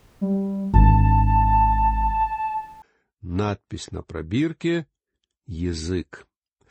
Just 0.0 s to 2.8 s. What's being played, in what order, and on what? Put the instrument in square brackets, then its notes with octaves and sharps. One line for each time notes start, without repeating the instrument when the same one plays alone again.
[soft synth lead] G3
[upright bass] G#1 D4 [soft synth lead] A5